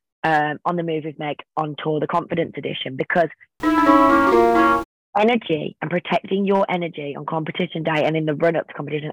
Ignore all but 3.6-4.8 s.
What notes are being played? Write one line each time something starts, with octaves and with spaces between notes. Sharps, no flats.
D#4 E4
D4
C#4 D#4
A#3 E4
F#4
A#3 F4
C#4 E4